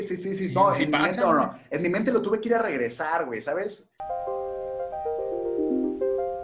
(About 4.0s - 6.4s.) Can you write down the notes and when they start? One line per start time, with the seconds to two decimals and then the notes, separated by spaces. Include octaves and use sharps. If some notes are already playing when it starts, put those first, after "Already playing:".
Already playing: D#5 G5
4.09 C5 F5
4.27 G4 C5
4.79 C5 F5
4.92 D#5 G5
5.05 A#4 D#5
5.18 G4 C5
5.31 F4 A#4
5.45 F4 A#4
5.57 D#4 G4
5.70 C4 F4
5.83 D#4 G4
6.01 G4 C5
6.18 C5 F5